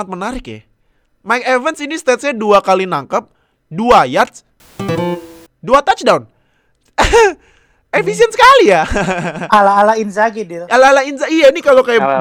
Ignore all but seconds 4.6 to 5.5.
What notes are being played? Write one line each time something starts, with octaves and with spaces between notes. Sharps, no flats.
G3
E3
F3